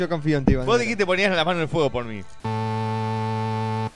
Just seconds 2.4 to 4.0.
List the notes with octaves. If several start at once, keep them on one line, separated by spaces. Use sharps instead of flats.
A2